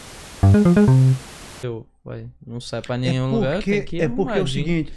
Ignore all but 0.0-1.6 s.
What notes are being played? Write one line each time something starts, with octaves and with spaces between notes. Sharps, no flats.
G2
G#3
F3
G#3
C3